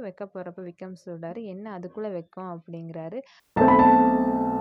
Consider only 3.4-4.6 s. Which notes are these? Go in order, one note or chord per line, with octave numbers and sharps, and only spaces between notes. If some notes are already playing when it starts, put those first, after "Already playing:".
B1 B2 A3 C4 A5
B5
A5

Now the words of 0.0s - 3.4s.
வெக்கப்படுறப்ப விக்ரம் சொல்கிறாரு என்ன அதுக்குள்ளே வெக்கம்? அப்படிங்கிறாரு.